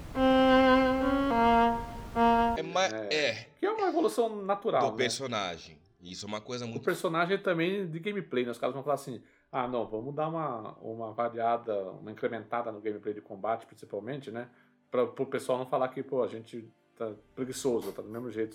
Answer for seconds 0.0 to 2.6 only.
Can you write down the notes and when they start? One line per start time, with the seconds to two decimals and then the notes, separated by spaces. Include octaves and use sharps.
0.17 C4
1.02 C#4
1.31 A#3
2.17 A#3